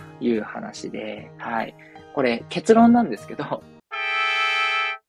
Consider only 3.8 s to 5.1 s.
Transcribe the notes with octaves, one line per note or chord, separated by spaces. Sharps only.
G#4 A4 E5 G5